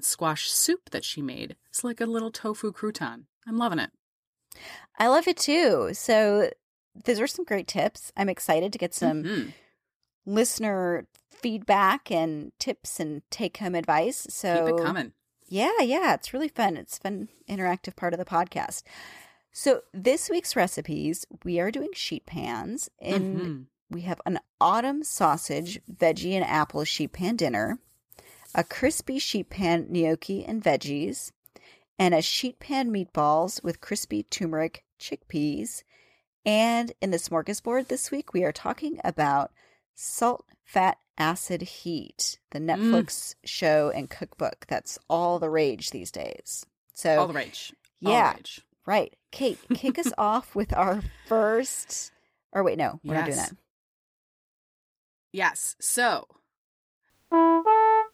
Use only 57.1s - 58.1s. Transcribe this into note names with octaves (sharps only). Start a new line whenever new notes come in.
E4
A4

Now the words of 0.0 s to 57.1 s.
squash soup that she made. It's like a little tofu crouton. I'm loving it. I love it too. So those are some great tips. I'm excited to get some Mhm. listener feedback and tips and take home advice. So Keep it coming. Yeah, yeah, it's really fun. It's fun interactive part of the podcast. So this week's recipes, we are doing sheet pans and Mhm. We have an autumn sausage, veggie, and apple sheet pan dinner, a crispy sheet pan gnocchi and veggies, and a sheet pan meatballs with crispy turmeric chickpeas. And in the smorgasbord this week, we are talking about salt, fat, acid, heat, the mm. Netflix show and cookbook. That's all the rage these days. So, All the rage. All the yeah, rage. right. Kate, kick us off with our first. Or wait, no, we're not doing that. Yes. So